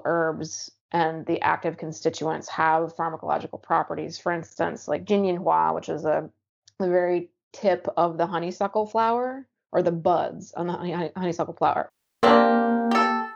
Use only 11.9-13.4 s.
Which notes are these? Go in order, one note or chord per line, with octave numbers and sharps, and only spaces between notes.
A#3 C4 D4 G4
G4 A4